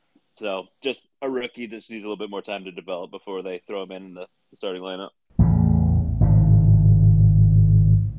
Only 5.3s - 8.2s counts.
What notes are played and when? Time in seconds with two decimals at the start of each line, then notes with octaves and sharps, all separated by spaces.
5.39 A1 E2 A2 C#3
6.21 G#1 A2 C#3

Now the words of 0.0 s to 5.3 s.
So just a rookie just needs a little bit more time to develop before they throw him in the, the starting lineup.